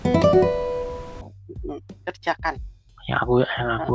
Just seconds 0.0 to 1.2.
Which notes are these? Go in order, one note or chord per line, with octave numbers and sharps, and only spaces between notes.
B3
E4
D5
F#4
B4